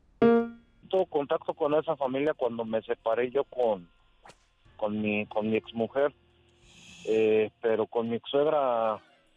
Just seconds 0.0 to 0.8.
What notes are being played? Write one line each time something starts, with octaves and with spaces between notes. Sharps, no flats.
A#3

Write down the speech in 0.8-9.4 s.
todo contacto con esa familia cuando me separé yo con, con mi, con mi exmujer. Eh, pero con mi ex suegra,